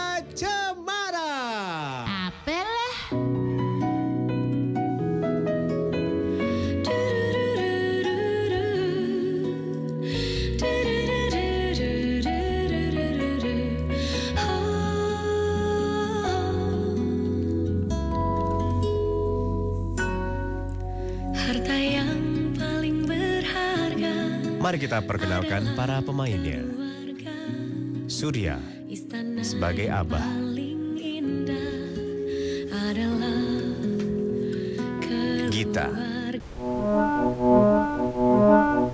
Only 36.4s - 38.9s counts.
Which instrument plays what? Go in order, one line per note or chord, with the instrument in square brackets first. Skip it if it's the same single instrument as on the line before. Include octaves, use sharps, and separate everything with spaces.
[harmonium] B2
G#3
D4
B2
B2
G#3
D4
B2
B2
G#3
D4
B2